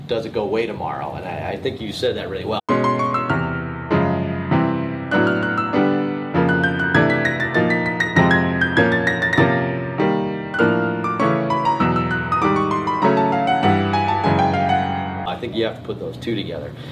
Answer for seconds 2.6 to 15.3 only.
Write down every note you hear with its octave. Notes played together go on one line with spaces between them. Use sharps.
B2 G#3 C#4 C6
C6
C#6
E6
E2 C3 E3 F6
F#2 C#3 F3 G#3
C3 E3 G3 C4
A2 F#3 B3 D4 F#6
F6
F#6
E6
D3 G3 B3 D4
F2 C#3 F3 A#3
F#6
G6
F#6
C3 E3 A3 D4 G#6
B6
A#6
A6
A#2 F3 A#3 D#4 A6
B6
B6
A#6
F2 C3 F3 G#3 C4 A#6
G#6
G6
A#2 F3 A#3 C#4 G#6
A6
A#6
A6
A#6
C3 F3 A#3 C#4 A6
D#3 G3 A#3
F#6
A2 F3 A#3 D4 F6
D6
C#3 E3 A3 C#4 C#6
B5
A#5
E2 B2 F#3 E6
E6
F#6
D#6
G#2 D#3 G3 D6
C#6
C6
B5
C#3 F#3 A3 C#4 A#5
A5
F5
F#5
G2 E3 G3 F#5
G#5
A5
F#2 C#3 E3 G#3 G#5
G5
F5
F#5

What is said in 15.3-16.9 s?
I think you have to put those two together.